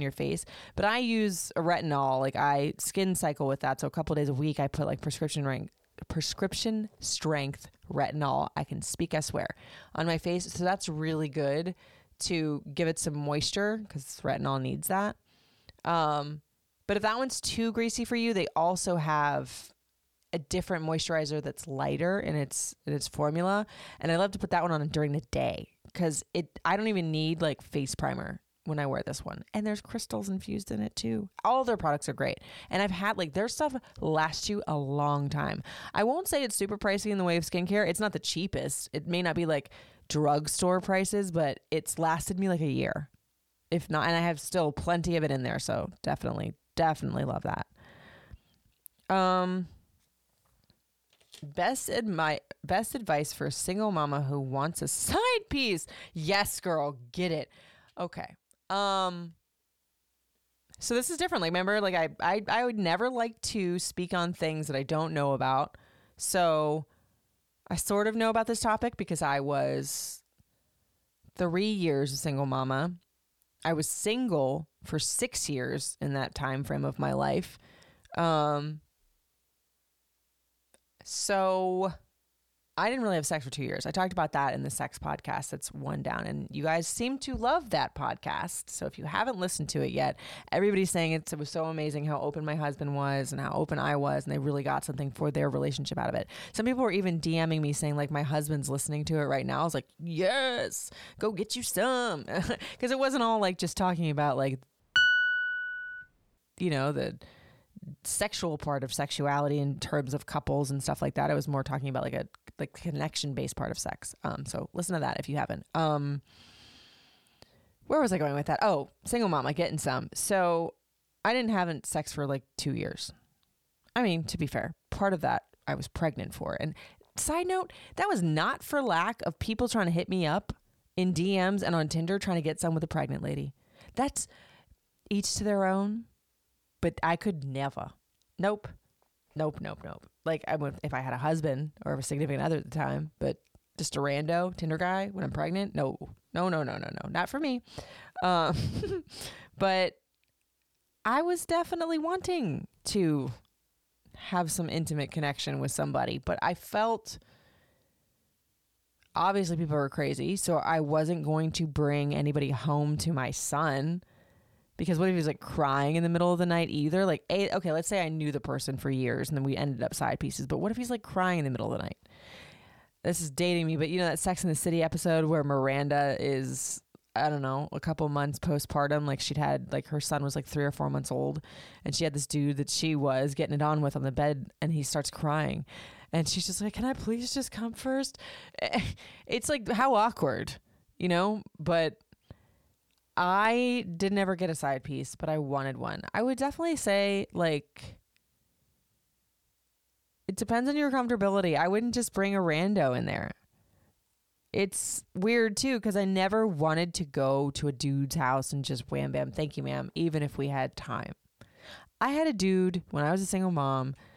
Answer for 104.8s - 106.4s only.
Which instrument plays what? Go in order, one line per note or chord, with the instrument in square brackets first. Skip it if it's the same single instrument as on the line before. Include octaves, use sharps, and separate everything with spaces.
[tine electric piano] F#6